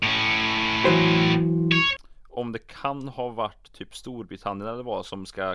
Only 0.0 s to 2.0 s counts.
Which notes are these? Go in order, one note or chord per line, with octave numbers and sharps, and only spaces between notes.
A2 C#4
E3 F#3 C5
C#5